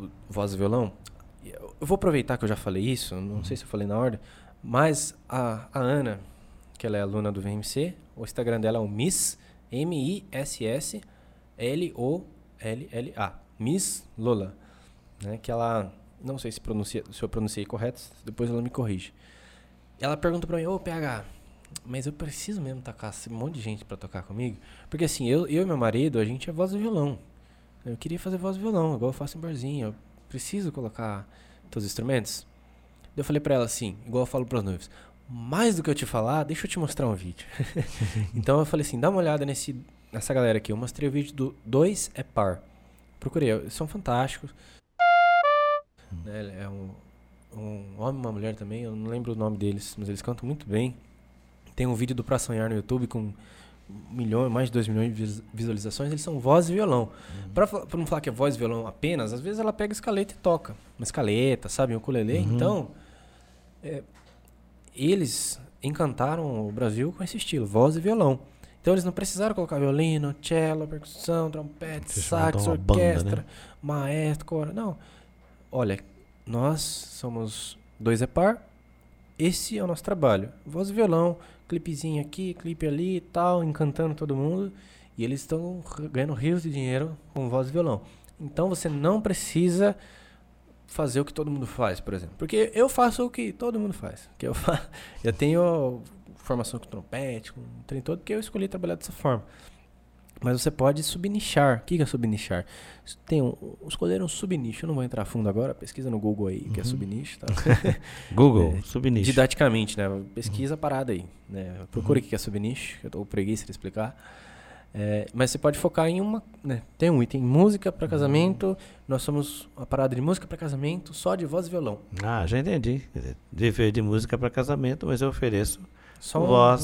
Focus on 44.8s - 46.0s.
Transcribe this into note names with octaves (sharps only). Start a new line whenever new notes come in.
F5
D5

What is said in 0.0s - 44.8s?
voz e violão. Eu vou aproveitar que eu já falei isso, não sei se eu falei na ordem, mas a, a Ana, que ela é aluna do VMC, o Instagram dela é o Miss, M-I-S-S, L-O-L-L-A, Miss Lola, né? Que ela, não sei se, pronuncia, se eu pronunciei correto, depois ela me corrige. Ela pergunta pra mim, ô PH, mas eu preciso mesmo tocar esse monte de gente pra tocar comigo? Porque assim, eu, eu e meu marido, a gente é voz e violão. Eu queria fazer voz e violão, igual eu faço em barzinho. Preciso colocar os instrumentos. Eu falei pra ela assim, igual eu falo pros noivos, mais do que eu te falar, deixa eu te mostrar um vídeo. então eu falei assim, dá uma olhada nesse, nessa galera aqui. Eu mostrei o vídeo do Dois é Par. Procurei, eles são fantásticos.